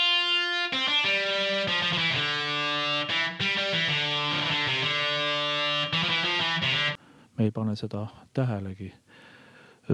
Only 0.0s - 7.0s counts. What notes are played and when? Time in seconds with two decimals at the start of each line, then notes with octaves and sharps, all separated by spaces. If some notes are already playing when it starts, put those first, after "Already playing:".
Already playing: F4
0.73 C4
0.88 D4
1.04 G3
1.68 F3
1.82 F3
1.93 F3
1.98 E3
2.10 C3
2.15 D3
3.10 E3
3.41 G3
3.57 G3
3.73 E3
3.88 D3
4.31 F3
4.41 E3
4.51 D3
4.67 C3
4.82 D3
5.93 E3
6.03 F3
6.09 E3
6.24 F3
6.40 E3
6.63 C3
6.72 D3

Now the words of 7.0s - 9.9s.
me ei pane seda tähelegi.